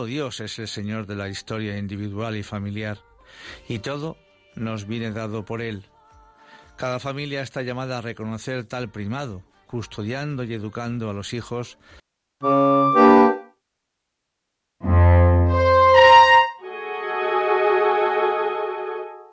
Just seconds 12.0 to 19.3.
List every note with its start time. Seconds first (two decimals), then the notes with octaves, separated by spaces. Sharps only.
12.43 C#3 D6
12.95 A#3 D4 G4 B4
14.84 F2
15.50 C5
15.94 A#5
16.62 F#4 G#4 A4 D#5 G#5